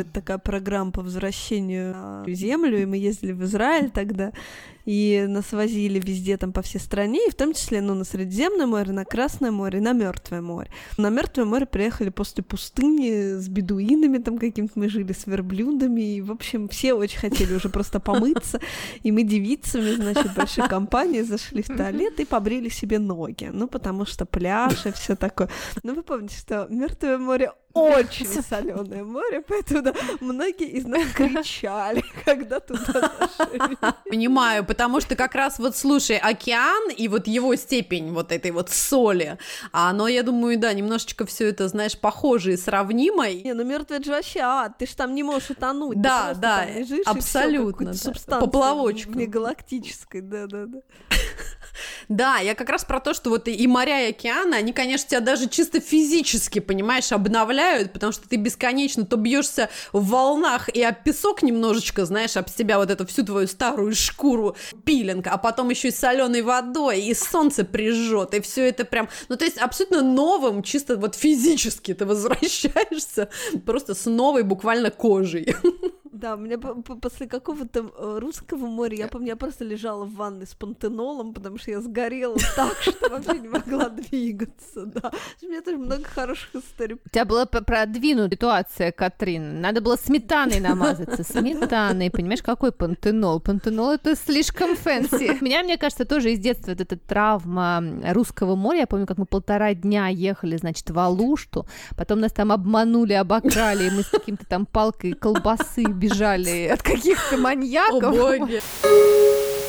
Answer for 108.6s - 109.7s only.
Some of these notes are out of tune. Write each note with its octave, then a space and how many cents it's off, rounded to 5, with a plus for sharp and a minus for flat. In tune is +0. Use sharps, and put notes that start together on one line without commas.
G#4 +0 C#5 +0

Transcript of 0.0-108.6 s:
это такая программа по возвращению на землю, и мы ездили в Израиль тогда, и нас возили везде там по всей стране, и в том числе, ну, на Средиземное море, на Красное море, на Мертвое море. На Мертвое море приехали после пустыни с бедуинами там каким-то мы жили, с верблюдами, и, в общем, все очень хотели уже просто помыться, и мы девицами, значит, большой компанией зашли в туалет и побрили себе ноги, ну, потому что пляж и все такое. Ну, вы помните, что Мертвое море очень соленое море, поэтому да, многие из нас кричали, когда туда зашли. Понимаю, потому что как раз вот, слушай, океан и вот его степень вот этой вот соли, оно, я думаю, да, немножечко все это, знаешь, похоже и сравнимо. Не, ну мертвый же вообще ад, ты ж там не можешь утонуть. Да, да, лежишь, абсолютно. Да. Поплавочку. Галактической, да-да-да. Да, я как раз про то, что вот и моря, и океаны, они, конечно, тебя даже чисто физически, понимаешь, обновляют, потому что ты бесконечно то бьешься в волнах и об песок немножечко, знаешь, об себя вот эту всю твою старую шкуру пилинг, а потом еще и соленой водой, и солнце прижжет, и все это прям, ну то есть абсолютно новым, чисто вот физически ты возвращаешься просто с новой буквально кожей. Да, у меня после какого-то э, русского моря, я помню, я просто лежала в ванной с пантенолом, потому что я сгорела так, что вообще не могла двигаться, да. У меня тоже много хороших историй. У тебя была продвинутая ситуация, Катрин. Надо было сметаной намазаться. Сметаной, понимаешь, какой пантенол? Пантенол— это слишком fancy. У меня, мне кажется, тоже из детства вот эта травма русского моря. Я помню, как мы полтора дня ехали, значит, в Алушту, потом нас там обманули, обокрали, и мы с каким-то там палкой колбасы бежали от каких-то маньяков.